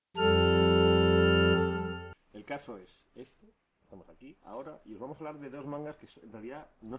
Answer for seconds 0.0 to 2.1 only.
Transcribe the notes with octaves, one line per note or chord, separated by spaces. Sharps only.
F2 G3 A4 F6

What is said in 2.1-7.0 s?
El caso es este. Estamos aquí ahora y os vamos a hablar de dos mangas que en realidad no